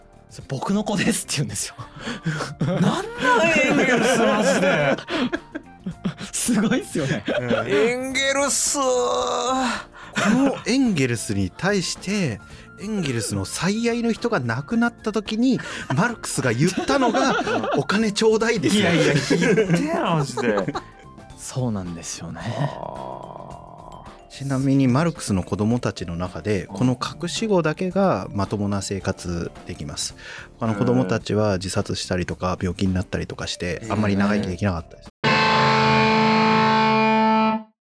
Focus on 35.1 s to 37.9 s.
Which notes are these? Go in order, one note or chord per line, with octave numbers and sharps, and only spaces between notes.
A3 C5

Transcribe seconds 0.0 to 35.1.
僕の子ですって言うんですよ。なんだエンゲルスマジで。すごいっすよね。エンゲルス。このエンゲルスに対してエンゲルスの最愛の人が亡くなった時にマルクスが言ったのが「お金ちょうだい」ですよ。いやいや言ってやマジで。そうなんですよね。あちなみにマルクスの子供たちの中でこの隠し子だけがまともな生活できます。他の子供たちは自殺したりとか病気になったりとかしてあんまり長生きできなかったです。